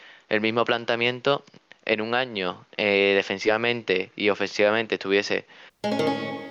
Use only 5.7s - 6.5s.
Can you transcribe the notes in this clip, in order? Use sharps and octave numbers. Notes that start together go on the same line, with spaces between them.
G#3
C#4
D#3
C#4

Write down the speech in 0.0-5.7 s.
el mismo planteamiento en un año eh, defensivamente y ofensivamente estuviese